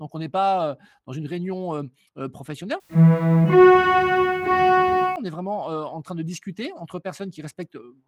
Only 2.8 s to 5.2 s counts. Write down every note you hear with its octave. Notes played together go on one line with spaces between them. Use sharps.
E3
F#4
F#4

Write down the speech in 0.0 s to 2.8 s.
Donc, on n'est pas euh, dans une réunion euh, euh, professionnelle.